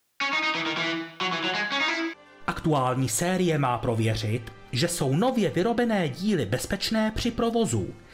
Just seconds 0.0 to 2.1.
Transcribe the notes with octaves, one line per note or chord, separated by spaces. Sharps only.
C#4
D#4
D#4
E3
D#3
E3
F#3
E3
F#3
G#3
C#4
D#4
E4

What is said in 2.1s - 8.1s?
Aktuální série má prověřit, že jsou nově vyrobené díly bezpečné při provozu,